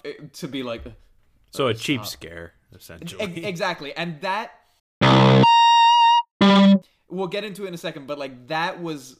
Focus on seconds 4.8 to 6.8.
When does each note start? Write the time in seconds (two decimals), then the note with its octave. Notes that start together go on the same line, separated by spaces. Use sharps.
5.02 C2
5.43 A#5
6.42 G3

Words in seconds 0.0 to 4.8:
eh, to be like, so a cheap scare essentially. Ex- exactly. And that